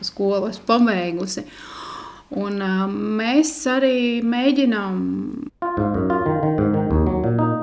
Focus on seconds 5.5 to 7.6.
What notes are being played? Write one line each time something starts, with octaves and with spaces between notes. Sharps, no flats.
F4
G#2
F#2
F4
D#3
D#3
G#2
D#3
D#2
F#3
A#2
D#4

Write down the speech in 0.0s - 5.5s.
kā skolu esmu pabeigusi. Un, mēs arī mēģinām